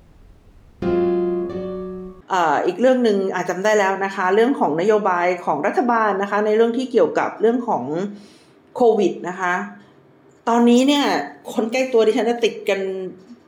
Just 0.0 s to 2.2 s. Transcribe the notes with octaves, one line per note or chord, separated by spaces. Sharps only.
F#3 G#3 C4 F4 F#4
F#3 F#4 D5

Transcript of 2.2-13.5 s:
อีกเรื่องหนึ่งอาจจำได้แล้วนะคะ เรื่องของนโยบายของรัฐบาลนะคะ ในเรื่องที่เกี่ยวกับเรื่องของโควิดนะคะตอนนี้เนี่ยคนใกล้ตัวดิฉันจะติดกัน